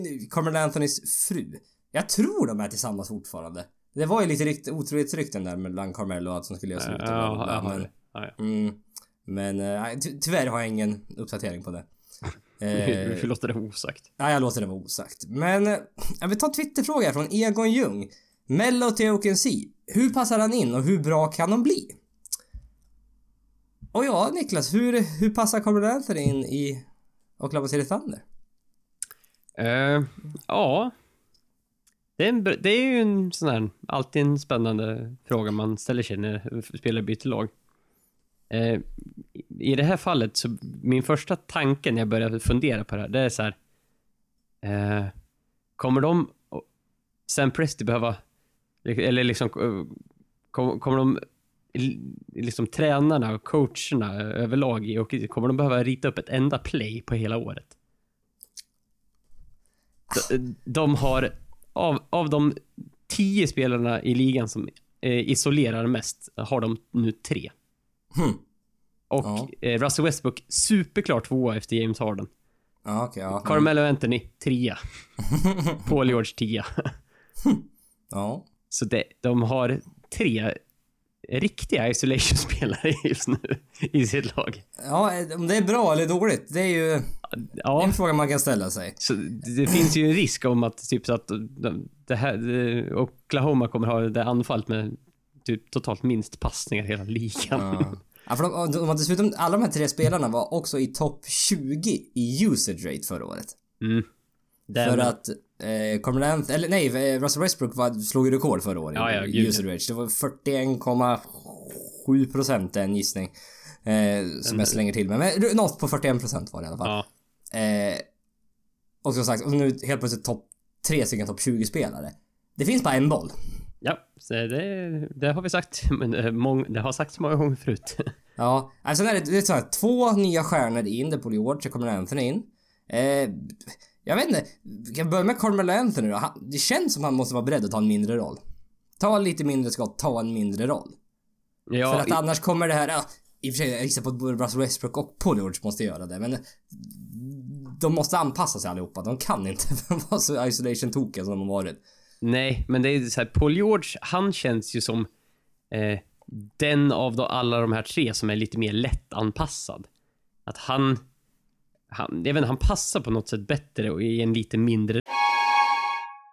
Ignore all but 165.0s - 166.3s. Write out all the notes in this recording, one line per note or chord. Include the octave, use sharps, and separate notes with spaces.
G#5 A#5 C#6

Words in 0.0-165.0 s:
Carmelo Anthonys fru. Jag tror de är tillsammans fortfarande. Det var ju lite rykt, otrohetsrykten där mellan Carmelo och att de skulle göra slut bla, Ja, men, ja, ja. mm, men eh, ty tyvärr har jag ingen uppdatering på det. Vi Eh, låter det osagt. Ja, jag låter det vara osagt. Men eh, jag vill ta en Twitterfråga från Egon Ljung. Mello till OKC. Hur passar han in och hur bra kan de bli? Och ja, Niklas, hur, hur passar Carmelo Anthony in i Oklahoma City Thunder? Eh, ja. Det är, en, det är ju en sån här, alltid en spännande fråga man ställer sig när spelare byter lag. Eh, I det här fallet så, min första tanke när jag började fundera på det här, det är så här. Eh, kommer de, Sam Presti behöva, eller liksom, eh, kom- kommer de, liksom tränarna och coacherna överlag, och kommer de behöva rita upp ett enda play på hela året? De, de har, av, av de tio spelarna i ligan som eh, isolerar mest, har de nu tre. Hmm. Och Ja. eh, Russell Westbrook, superklart tvåa efter James Harden. Ja, okej, ja. Carmelo Anthony, trea. Paul George, tia. Ja. Så det, de har tre riktiga isolation-spelare just nu i sitt lag. Ja, eh, om det är bra eller dåligt, det är ju Ja, en fråga man kan ställa sig. så det finns ju en risk om att typ så att de- det här, det- Oklahoma kommer ha det anfallet med typ totalt minst passningar i hela ligan. Ja. Ja, för de, de har dessutom, alla de här tre spelarna var också i topp 20 i usage rate förra året. Mm. Den, För att eh, Carmelo Anthony, eller nej, eh, Russell Westbrook var, slog ju rekord förra året Ja, ja, i user rate. Det var 41,7 procent en gissning. Eh, som jag slänger till med. Men något på 41 procent var det i alla fall. ja, Eh, och som sagt, och nu helt plötsligt topp tre stycken topp 20 spelare. Det finns bara en boll. Ja, det, det har vi sagt, men eh, mång, det har sagts många gånger förut. Ja, alltså är det, det är så här, två nya stjärnor in, det är Paul George, så kommer Anthony in. Eh, jag vet inte, kan börja med Carmelo Anthony då. Han, det känns som han måste vara beredd att ta en mindre roll. Ta lite mindre skott, ta en mindre roll. ja, För att annars kommer det här, ja, i och för sig, jag gissar på att både Russell Westbrook och Paul George måste göra det, men de måste anpassa sig allihopa. De kan inte vara så isolation-tokiga som de har varit. Nej, men det är så här, Paul George, han känns ju som eh, den av då alla de här tre som är lite mer lättanpassad. Att han, han, jag vet inte, han passar på något sätt bättre och i en lite mindre